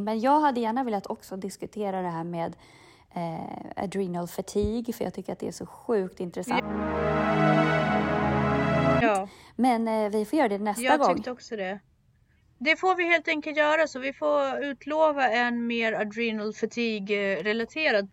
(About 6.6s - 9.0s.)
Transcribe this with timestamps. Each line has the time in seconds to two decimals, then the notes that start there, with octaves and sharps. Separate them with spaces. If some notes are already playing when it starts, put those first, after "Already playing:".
Already playing: D#2 D#3 G#3
6.80 E5
7.09 F#5
7.68 E2 C#3 G#3
8.27 E5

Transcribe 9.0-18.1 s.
Ja. Men eh, vi får göra det nästa Jag gång. tyckte också det. Det får vi helt enkelt göra så vi får utlova en mer adrenal fatigue relaterad